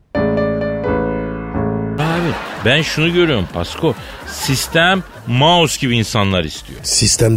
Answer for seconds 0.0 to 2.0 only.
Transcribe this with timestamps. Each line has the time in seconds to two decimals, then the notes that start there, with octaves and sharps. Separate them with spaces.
0.15 A1 A2 G#3 D5
0.37 D5
0.61 D5
0.84 A1 A2 G#3 B4
1.54 A1 A2 G#3